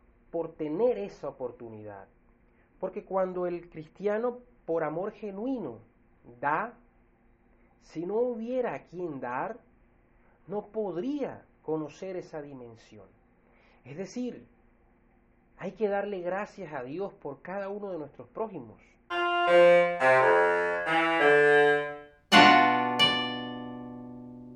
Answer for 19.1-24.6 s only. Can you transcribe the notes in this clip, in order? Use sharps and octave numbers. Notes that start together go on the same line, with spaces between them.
F4
F3
C3
F2
E3
D3
B2 D4 F4 F#4 D5 A5
D5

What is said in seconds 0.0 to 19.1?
por tener esa oportunidad. Porque cuando el cristiano por amor genuino da, si no hubiera a quien dar, no podría conocer esa dimensión. Es decir, hay que darle gracias a Dios por cada uno de nuestros prójimos,